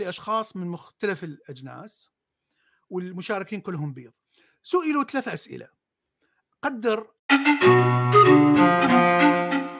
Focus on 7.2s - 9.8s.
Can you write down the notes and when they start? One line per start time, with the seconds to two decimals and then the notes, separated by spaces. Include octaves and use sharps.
7.30 C#4
7.45 D4
7.61 B2 F#4
8.13 G#4
8.25 D3 F#4
8.56 F3 D4
8.82 C#4
8.88 F3 B3
9.20 D4
9.51 C#4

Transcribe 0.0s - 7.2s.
لأشخاص من مختلف الأجناس والمشاركين كلهم بيض. سئلوا ثلاث أسئلة. قدر